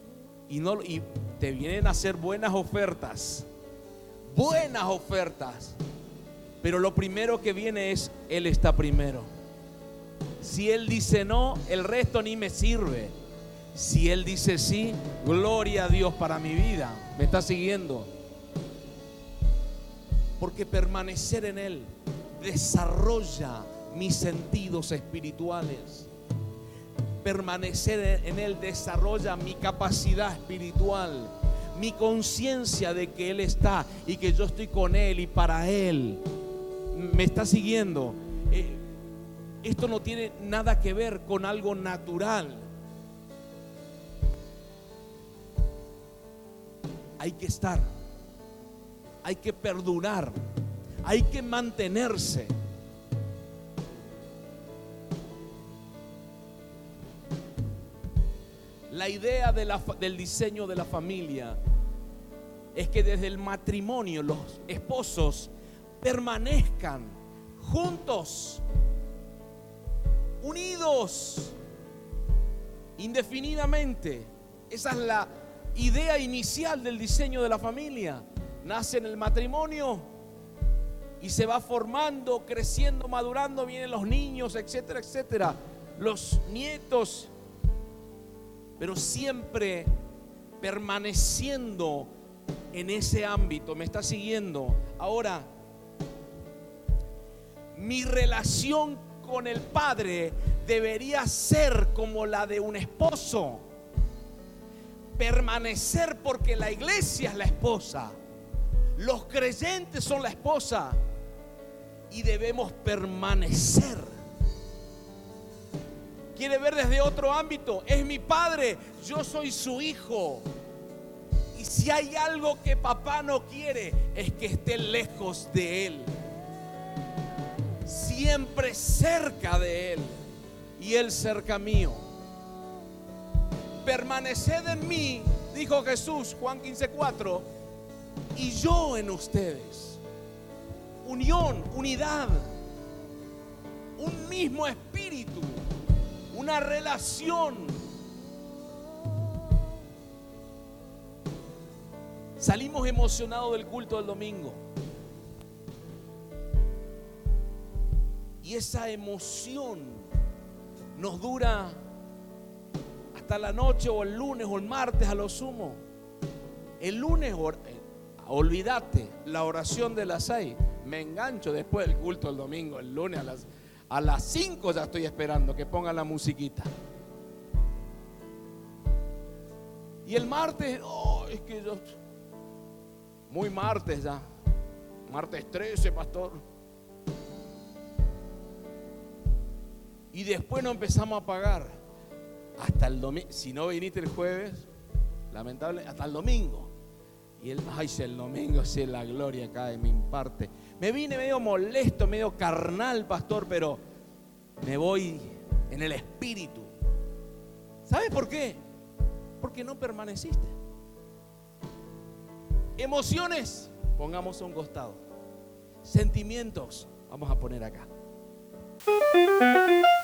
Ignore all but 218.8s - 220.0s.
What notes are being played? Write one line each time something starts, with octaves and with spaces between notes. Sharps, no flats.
G#4
D5
F4
G4
B3
F#4
F4
F5